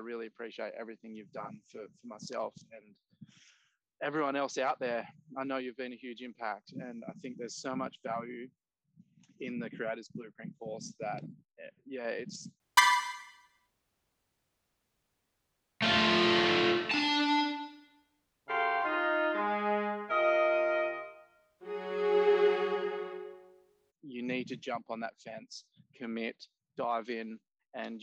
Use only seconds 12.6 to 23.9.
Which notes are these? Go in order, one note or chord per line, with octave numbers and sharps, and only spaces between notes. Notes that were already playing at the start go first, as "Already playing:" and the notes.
B5 D6 G6 A6 B6 C7
A3 F4
D4 A5
C#3 F#4 G4 A4 F5 C6
D#4 F4 D#5
G#3
C3 F4 A#4 D#5
F#3 F#4 G#4